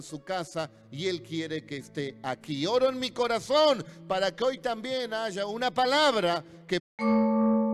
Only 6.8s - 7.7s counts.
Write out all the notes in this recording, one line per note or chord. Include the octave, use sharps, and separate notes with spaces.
A3 A#4 C#5 C#6 D6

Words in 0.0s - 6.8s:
su casa y Él quiere que esté aquí. Oro en mi corazón para que hoy también haya una palabra que